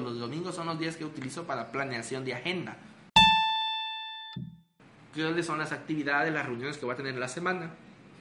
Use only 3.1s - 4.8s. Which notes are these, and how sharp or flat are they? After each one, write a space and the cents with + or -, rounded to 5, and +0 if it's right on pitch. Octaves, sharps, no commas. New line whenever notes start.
A5 +5